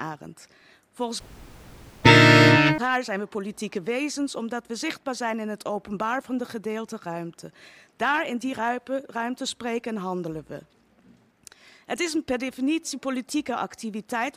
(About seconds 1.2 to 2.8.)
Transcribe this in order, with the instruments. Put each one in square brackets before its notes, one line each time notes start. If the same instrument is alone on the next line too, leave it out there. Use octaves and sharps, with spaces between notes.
[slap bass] A#2 [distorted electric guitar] D3 [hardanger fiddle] D#4 [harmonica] A#4 E5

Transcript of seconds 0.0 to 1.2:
Arendt. Volgens